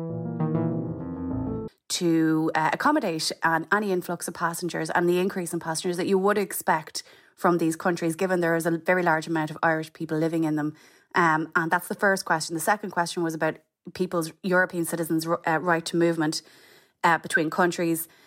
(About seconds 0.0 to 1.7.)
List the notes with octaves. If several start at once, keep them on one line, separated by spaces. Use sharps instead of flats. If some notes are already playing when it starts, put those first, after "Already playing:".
Already playing: E3
A#2
A#3
D#3 A#3
A#2 E3
C3
F2
F2
F2
A#1
A3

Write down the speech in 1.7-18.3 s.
to uh, accommodate an, any influx of passengers and the increase in passengers that you would expect from these countries, given there is a very large amount of Irish people living in them. Um, and that's the first question. The second question was about people's European citizens' uh, right to movement uh, between countries.